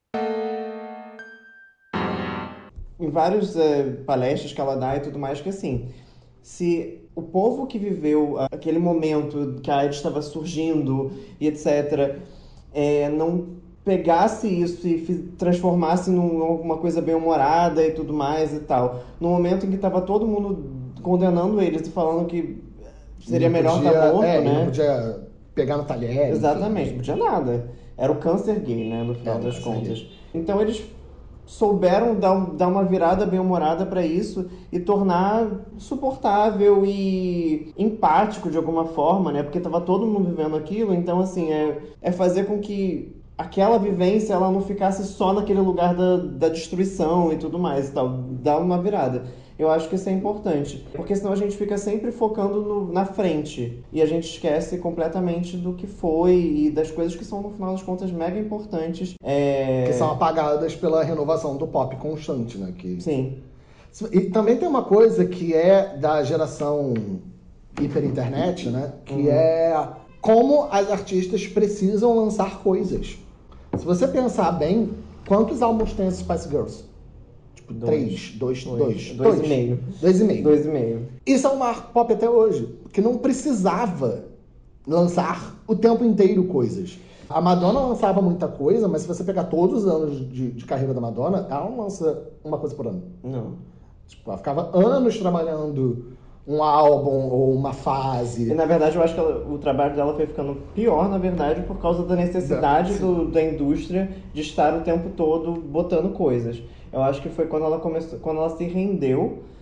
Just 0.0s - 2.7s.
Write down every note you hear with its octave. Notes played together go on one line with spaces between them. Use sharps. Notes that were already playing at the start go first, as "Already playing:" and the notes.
A3 A#3 A4 D#5 F#5
G6
F2 G#2 B2 G3 G#3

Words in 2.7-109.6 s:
em várias é, palestras que ela dá e tudo mais que assim, se o povo que viveu aquele momento que a AIDS estava surgindo e etc., é, não pegasse isso e transformasse numa coisa bem humorada e tudo mais e tal, no momento em que estava todo mundo condenando eles e falando que seria melhor estar tá morto, é, né? Não podia pegar no talher. Exatamente, não podia nada. Era o câncer gay, né, no final é, das contas. Então eles souberam dar, dar uma virada bem-humorada para isso e tornar suportável e empático de alguma forma, né? Porque tava todo mundo vivendo aquilo, então assim, é, é fazer com que aquela vivência ela não ficasse só naquele lugar da, da destruição e tudo mais e tal, dar uma virada. Eu acho que isso é importante, porque senão a gente fica sempre focando no, na frente e a gente esquece completamente do que foi e das coisas que são, no final das contas, mega importantes. É... Que são apagadas pela renovação do pop constante, né? Que... Sim. E também tem uma coisa que é da geração hiperinternet, né? Que uhum. é como as artistas precisam lançar coisas. Se você pensar bem, quantos álbuns tem as Spice Girls? Tipo, dois. três, dois, dois. Dois, dois, dois e meio. Dois e meio. Dois e meio. Isso é um marco pop até hoje, que não precisava lançar o tempo inteiro coisas. A Madonna lançava muita coisa, mas se você pegar todos os anos de, de carreira da Madonna, ela não lança uma coisa por ano. Não. Tipo, ela ficava anos trabalhando um álbum ou uma fase. E na verdade eu acho que ela, o trabalho dela foi ficando pior, na verdade, por causa da necessidade do, da indústria de estar o tempo todo botando coisas. Eu acho que foi quando ela começou, quando ela se rendeu